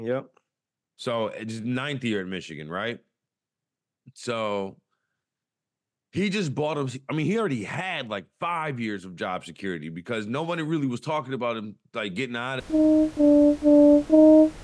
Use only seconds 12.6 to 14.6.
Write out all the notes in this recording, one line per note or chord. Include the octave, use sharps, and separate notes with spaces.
D#4
D4
D4
D#4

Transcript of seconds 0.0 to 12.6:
Yep. So it's ninth year at Michigan, right? So he just bought him. I mean, he already had like five years of job security because nobody really was talking about him like getting out